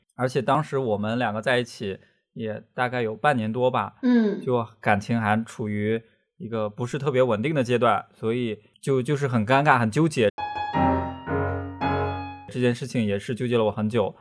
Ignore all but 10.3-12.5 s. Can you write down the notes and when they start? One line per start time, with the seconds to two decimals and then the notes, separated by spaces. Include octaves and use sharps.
10.38 G#5
10.55 G#5
10.73 F1 F2 C3 F#3 A#5
11.27 F#1 F#2 C#3
11.80 F#1 F#2 C#3 G#5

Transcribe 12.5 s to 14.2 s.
这件事情也是纠结了我很久。